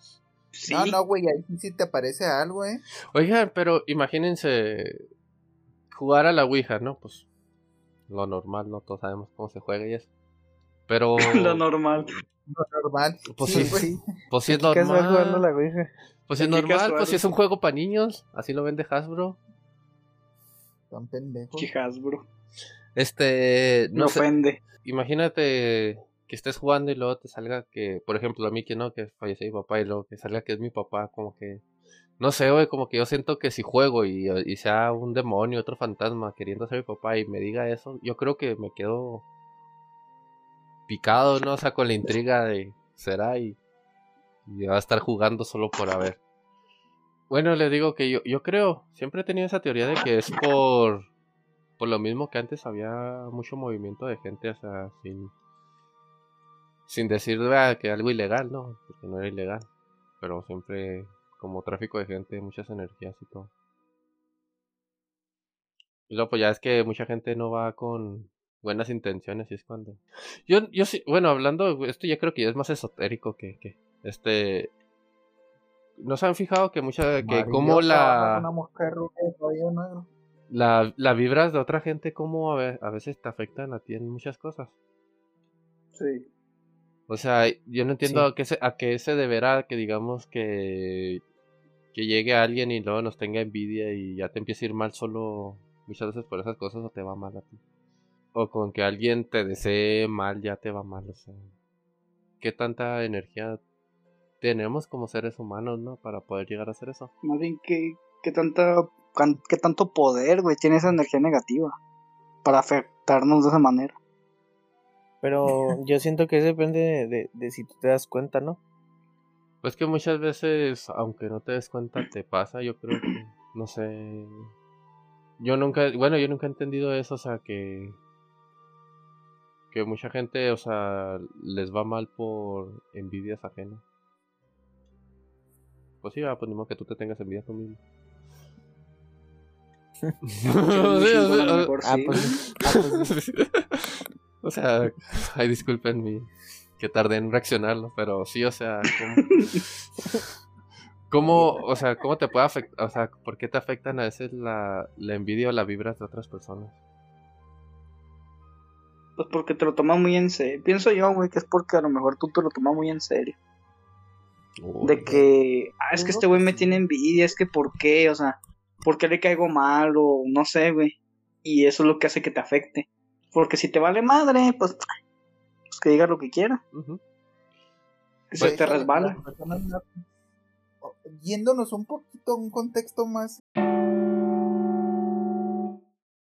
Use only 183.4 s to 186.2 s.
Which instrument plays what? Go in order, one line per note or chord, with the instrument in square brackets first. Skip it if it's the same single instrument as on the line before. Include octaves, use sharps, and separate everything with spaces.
[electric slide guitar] G#3 F4 F#4 D5 F#5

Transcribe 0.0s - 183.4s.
Sí. No, no, güey. Ahí sí te aparece algo, eh. Oigan, pero imagínense jugar a la Ouija, ¿no? Pues lo normal, ¿no? Todos sabemos cómo se juega y eso. Pero. Lo normal. No, normal. Pues sí, sí. Pues sí es ¿Qué vas jugando a normal. la Ouija? Pues es Qué normal, pues sí es un juego para niños. Así lo vende Hasbro. Tan pendejos. Quijas, bro. Este. Me No sé. ofende. Imagínate que estés jugando y luego te salga que, por ejemplo, a mí que no, que falleció mi papá y luego que salga que es mi papá, como que. No sé, güey, como que yo siento que si juego y, y sea un demonio, otro fantasma queriendo ser mi papá y me diga eso, yo creo que me quedo picado, ¿no? O sea, con la intriga de será y, y va a estar jugando solo por haber. Bueno, le digo que yo, yo creo, siempre he tenido esa teoría de que es por, por lo mismo que antes había mucho movimiento de gente, o sea, sin, sin decir "Ah, que algo ilegal, ¿no? Porque no era ilegal, pero siempre como tráfico de gente, muchas energías y todo. Y luego pues ya es que mucha gente no va con buenas intenciones y es cuando... Yo, yo sí, bueno, hablando, esto ya creo que ya es más esotérico que, que este... ¿No se han fijado que mucha, que Amarillo, como la... Una mujer rubia. La, la vibras de otra gente como a, ve- a veces te afectan a ti en muchas cosas. Sí. O sea, yo no entiendo Sí. a, qué se, a qué se deberá que digamos que, que llegue alguien y luego nos tenga envidia y ya te empiece a ir mal solo muchas veces por esas cosas o te va mal a ti. O con que alguien te desee mal ya te va mal. O sea, ¿qué tanta energía tenemos como seres humanos, no? Para poder llegar a hacer eso. Más bien, ¿qué, qué, tanta, can- qué tanto poder, güey, tiene esa energía negativa para afectarnos de esa manera? Pero yo siento que eso depende de, de- de si tú te das cuenta, ¿no? Pues que muchas veces, aunque no te des cuenta, te pasa. Yo creo que, no sé. Yo nunca, bueno, yo nunca he entendido eso, o sea, que. Que mucha gente, o sea, les va mal por envidias ajenas. Pues sí, va, pues ni modo que tú te tengas envidia tú mismo. Sí, o sea, Ah, sí. ah, o ay, disculpen mi que tardé en reaccionarlo, pero sí, o sea, ¿cómo, cómo, o sea, cómo te puede afectar, o sea, por qué te afectan a veces la, la envidia o la vibras de otras personas? Pues porque te lo tomas muy en serio. Pienso yo, güey, que es porque a lo mejor tú te lo tomas muy en serio. De que, ah, es que este güey me tiene envidia, es que por qué, o sea, por qué le caigo mal o no sé, güey. Y eso es lo que hace que te afecte. Porque si te vale madre, pues, pues que diga lo que quiera. Ujú. Que se Pues, te resbala. Yéndonos un poquito a un contexto más,